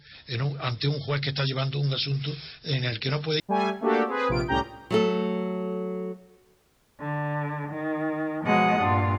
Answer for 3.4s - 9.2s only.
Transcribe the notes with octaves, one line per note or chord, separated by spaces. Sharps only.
G3 A3 G#5
A3 A#3 D4 F#4 G4 A4
C4 G#4 B4
A#1 C3 F4 D7
C2 A2 C#4 G4 A#5 G6
F#3 A3 A4
D3
D#3
B2 F3 F#3 G#3 F#5 D#6
G2 A#2 D4 F4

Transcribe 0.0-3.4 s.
en un, ante un juez que está llevando un asunto en el que no puede